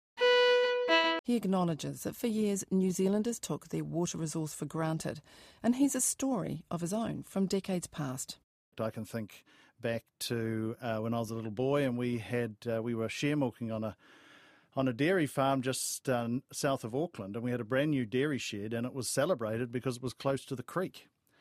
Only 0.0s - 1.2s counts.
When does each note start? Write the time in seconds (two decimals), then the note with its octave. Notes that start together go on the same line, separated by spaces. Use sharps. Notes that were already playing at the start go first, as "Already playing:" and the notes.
0.19 B4
0.89 E4